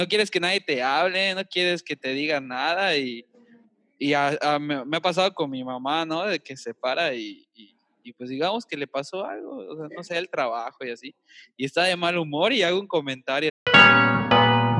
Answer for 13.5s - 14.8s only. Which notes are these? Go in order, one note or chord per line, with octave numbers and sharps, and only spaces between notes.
B4
A#2 G3 B3 C#4 C#5
A#2 G3 B3 B4